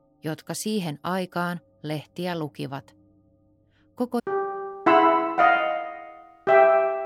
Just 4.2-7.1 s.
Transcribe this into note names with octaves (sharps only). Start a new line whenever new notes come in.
G4
E4 G#4 F#5 B5 C6 E6
D#5 F5 F#5
G4 E5 G5